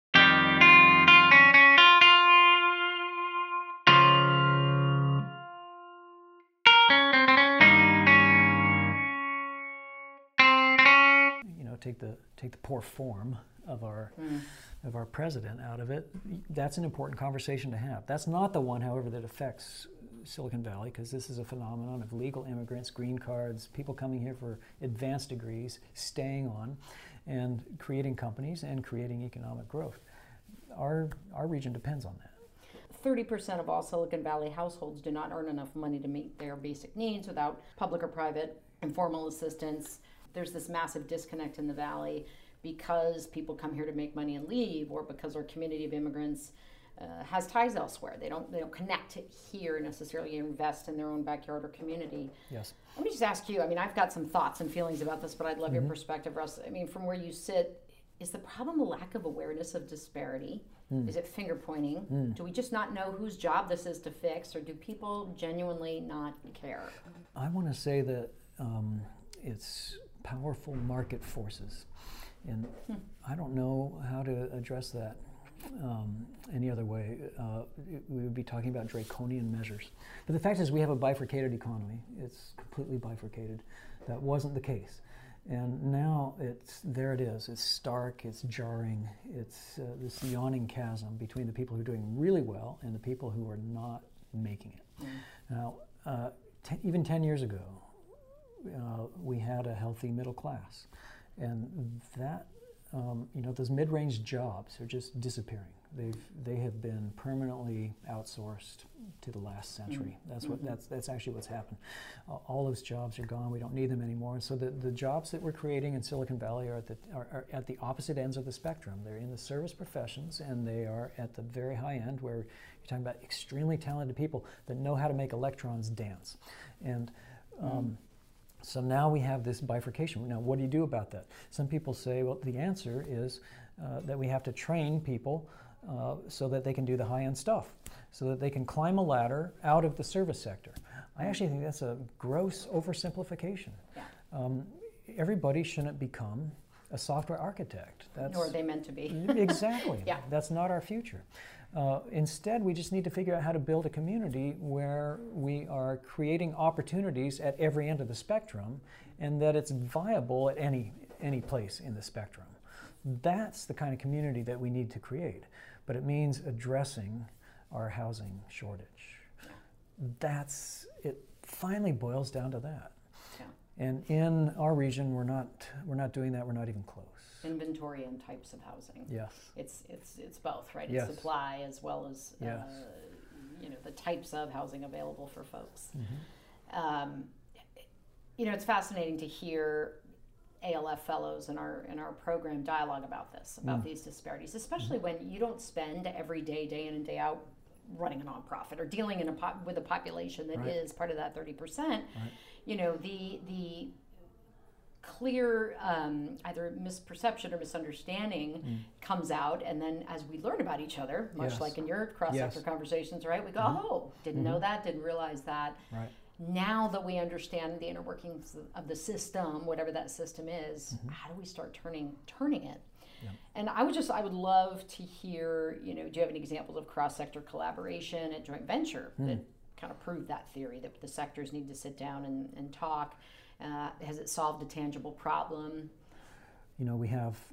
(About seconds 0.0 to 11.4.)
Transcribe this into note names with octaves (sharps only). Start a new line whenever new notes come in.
F2 D#3 G3 G4
F4
F4
C#4
C#4
F4
F4
C#2 C#3 F3 F4
A#4
C#4
C4
C4
C#4
G2 D#3 G3 A#3 D#4
C#4
C4
C4
C#4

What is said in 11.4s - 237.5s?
you know take the take the poor form of our of our president out of it. That's an important conversation to have. That's not the one, however, that affects Silicon Valley because this is a phenomenon of legal immigrants, green cards, people coming here for advanced degrees, staying on, and creating companies and creating economic growth. our, our region depends on that. 30% of all Silicon Valley households do not earn enough money to meet their basic needs without public or private informal assistance. There's this massive disconnect in the valley because people come here to make money and leave, or because our community of immigrants uh, has ties elsewhere. They don't they don't connect here necessarily invest in their own backyard or community. Yes. Let me just ask you. I mean, I've got some thoughts and feelings about this, but I'd love mm-hmm. your perspective, Russ. I mean, from where you sit, is the problem a lack of awareness of disparity? Mm. Is it finger pointing? Mm. Do we just not know whose job this is to fix, or do people genuinely not care? I want to say that um, it's powerful market forces, and hmm. I don't know how to address that um, any other way. Uh, we would be talking about draconian measures. But the fact is, we have a bifurcated economy. It's completely bifurcated. That wasn't the case. And now it's there it is. It's stark, it's jarring, it's uh, this yawning chasm between the people who are doing really well and the people who are not making it. Mm. Now, uh, even 10 years ago, uh, we had a healthy middle class. And that, um, you know, those mid range jobs are just disappearing. They've, they have been permanently outsourced to the last century. Mm-hmm. That's what mm-hmm. that's that's actually what's happened. Uh, all those jobs are gone. We don't need them anymore. And so the, the jobs that we're creating in Silicon Valley are at the are, are, at the opposite ends of the spectrum. They're in the service professions and they are at the very high end where you're talking about extremely talented people that know how to make electrons dance. And um, mm. So now we have this bifurcation. Now, what do you do about that? Some people say, well, the answer is uh, that we have to train people uh, so that they can do the high end stuff, so that they can climb a ladder out of the service sector. I actually think that's a gross oversimplification. Um, everybody shouldn't become a software architect. That's, Nor are they meant to be. exactly. yeah. That's not our future. Uh, instead, we just need to figure out how to build a community where we are creating opportunities at every end of the spectrum and that it's viable at any, any place in the spectrum. That's the kind of community that we need to create but it means addressing our housing shortage. That's it. Finally, boils down to that. And in our region, we're not we're not doing that. We're not even close. Inventory and types of housing. Yes. It's it's it's both, right? It's yes. supply as well as uh, yes. uh, you know the types of housing available for folks. Mm-hmm. Um, you know, it's fascinating to hear ALF fellows in our in our program dialogue about this, about mm. these disparities, especially mm-hmm. when you don't spend every day, day in and day out, running a nonprofit or dealing in a po- with a population that right. is part of that thirty percent. Right. You know the the clear um, either misperception or misunderstanding mm. comes out and then as we learn about each other much yes. like in your cross-sector yes. conversations right we go mm-hmm. oh didn't mm-hmm. know that didn't realize that right now that we understand the inner workings of the system, whatever that system is, mm-hmm. how do we start turning turning it? Yeah. And I would just I would love to hear, you know, do you have any examples of cross sector collaboration and joint venture mm. that kind of prove that theory that the sectors need to sit down and, and talk? Uh, has it solved a tangible problem? You know, we have